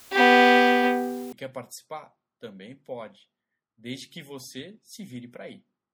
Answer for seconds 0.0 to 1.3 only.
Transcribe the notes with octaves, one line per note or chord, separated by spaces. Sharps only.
B3 G4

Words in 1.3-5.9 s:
quer participar, também pode. Desde que você se vire pra ir.